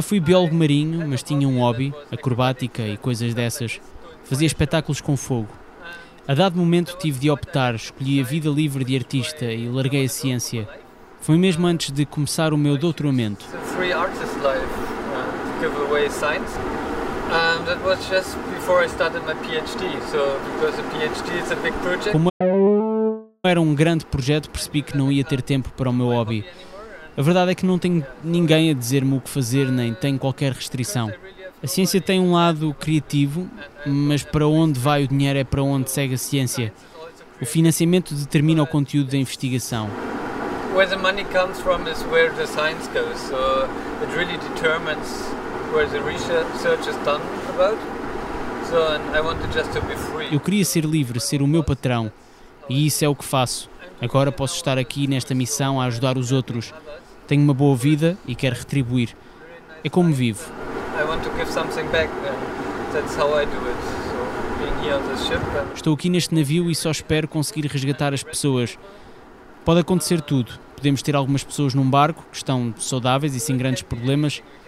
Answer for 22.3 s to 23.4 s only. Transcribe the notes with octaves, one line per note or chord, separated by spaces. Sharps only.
F#3
G3
G#3
A3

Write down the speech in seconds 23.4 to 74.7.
era um grande projeto, percebi que não ia ter tempo para o meu hobby. A verdade é que não tenho ninguém a dizer-me o que fazer, nem tenho qualquer restrição. A ciência tem um lado criativo, mas para onde vai o dinheiro é para onde segue a ciência. O financiamento determina o conteúdo da investigação. Where the money comes from is where the science goes. So it really determines where the research is done about. So I wanted just to be free. Eu queria ser livre, ser o meu patrão, e isso é o que faço. Agora posso estar aqui nesta missão a ajudar os outros tenho uma boa vida e quero retribuir. É como vivo. Estou aqui neste navio e só espero conseguir resgatar as pessoas. Pode acontecer tudo. Podemos ter algumas pessoas num barco que estão saudáveis e sem grandes problemas,